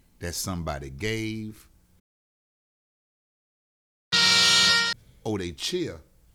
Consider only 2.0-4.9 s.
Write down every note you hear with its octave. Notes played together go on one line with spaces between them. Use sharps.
F#3 E4 A#4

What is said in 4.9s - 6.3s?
Oh, they cheer